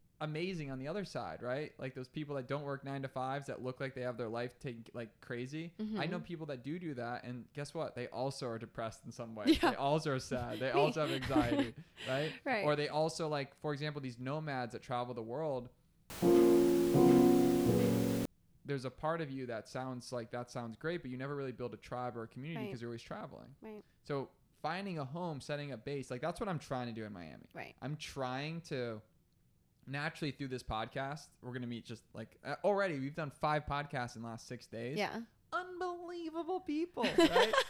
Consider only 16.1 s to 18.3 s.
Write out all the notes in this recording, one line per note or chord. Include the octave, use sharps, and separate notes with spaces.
F3 A#3 C#4 F4 A#4
C#3 F#3 B3 F4
A#2 F#3 C#4 G#4 B4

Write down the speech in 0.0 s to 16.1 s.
amazing on the other side, right? Like those people that don't work nine to fives that look like they have their life taken like crazy. I Mm-hmm. know people that do do that, and guess what? They also are depressed in some way. Yeah. They also are sad. They also have anxiety, right? Right. Or they also like, for example, these nomads that travel the world.